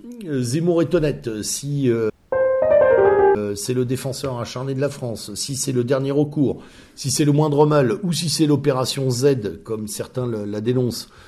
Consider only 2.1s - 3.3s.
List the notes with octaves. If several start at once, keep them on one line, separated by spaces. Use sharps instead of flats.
C5
D#5
D5
C5
A#4
G4
G#4
G4